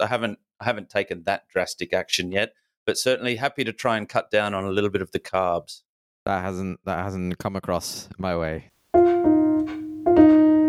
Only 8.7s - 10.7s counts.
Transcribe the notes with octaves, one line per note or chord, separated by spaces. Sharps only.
F4
D#4
F4
D#4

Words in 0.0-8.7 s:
I haven't I haven't taken that drastic action yet, but certainly happy to try and cut down on a little bit of the carbs. That hasn't that hasn't come across my way.